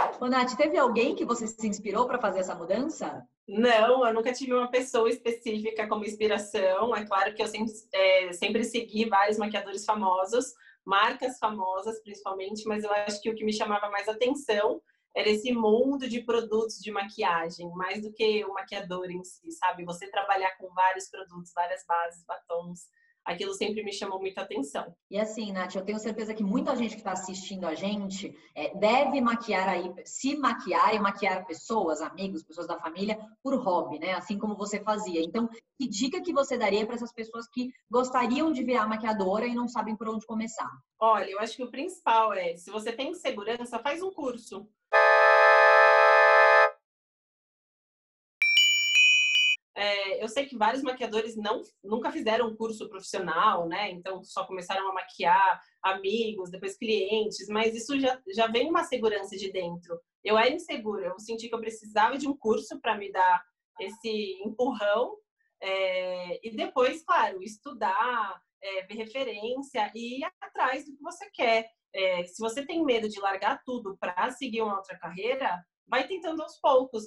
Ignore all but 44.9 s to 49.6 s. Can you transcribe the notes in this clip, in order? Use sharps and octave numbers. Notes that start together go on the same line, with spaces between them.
A4 C5 D5 E5 G#5 D#6
D7
F#7
D#7
F#7